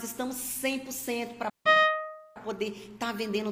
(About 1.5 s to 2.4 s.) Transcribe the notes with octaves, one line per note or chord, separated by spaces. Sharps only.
D#5